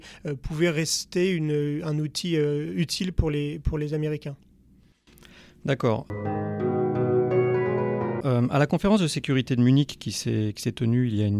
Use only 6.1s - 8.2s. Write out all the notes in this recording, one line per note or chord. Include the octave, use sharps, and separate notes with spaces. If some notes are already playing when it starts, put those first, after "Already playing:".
Already playing: G#2 A#3 B4
D#3
B2
B2
B2 C#5
B4
G#3
B4
A#2 A#4